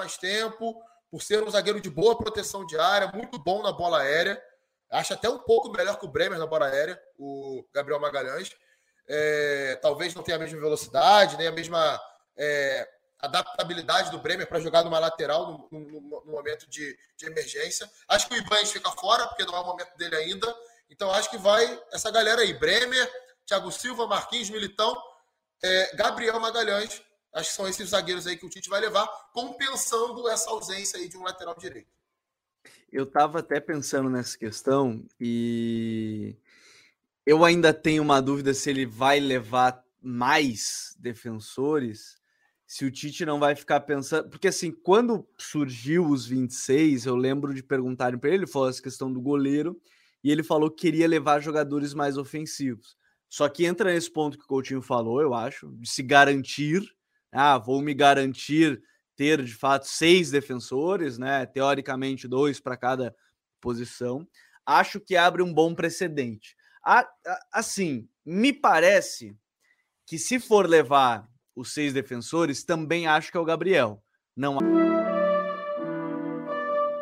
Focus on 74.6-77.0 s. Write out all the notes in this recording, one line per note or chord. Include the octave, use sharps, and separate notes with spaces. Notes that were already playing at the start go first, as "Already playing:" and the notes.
Already playing: F#3 A3 E4
E5
D5
E3 B3 D4
D5